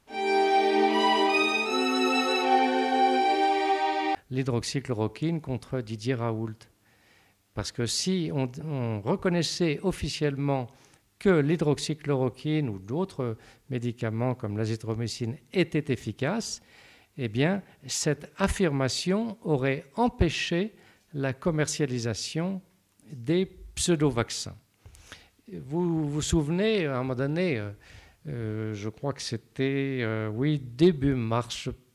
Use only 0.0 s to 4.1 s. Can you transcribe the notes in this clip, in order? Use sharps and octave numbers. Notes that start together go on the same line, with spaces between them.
A3 D#4 G4 G5
B5
D#6
C4 F#4 A4 E6
G5
D#4 G4